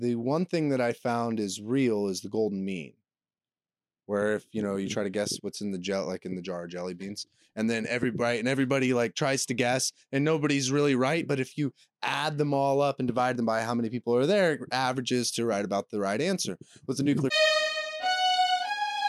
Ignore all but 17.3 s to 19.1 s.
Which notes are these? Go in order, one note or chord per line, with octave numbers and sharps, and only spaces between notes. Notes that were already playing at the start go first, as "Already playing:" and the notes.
Already playing: D#5
F#5
G#5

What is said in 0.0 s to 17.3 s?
the one thing that I found is real is the golden mean. Where if you know you try to guess what's in the gel like in the jar of jelly beans, and then everybody and everybody like tries to guess and nobody's really right. But if you add them all up and divide them by how many people are there, averages to right about the right answer. With the nuclear